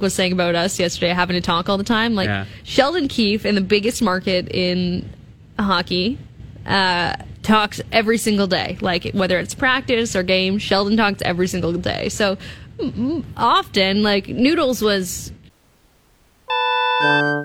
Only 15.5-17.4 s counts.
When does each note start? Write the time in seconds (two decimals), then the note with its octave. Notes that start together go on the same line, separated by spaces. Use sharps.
16.50 B4 A5
17.01 D3 G6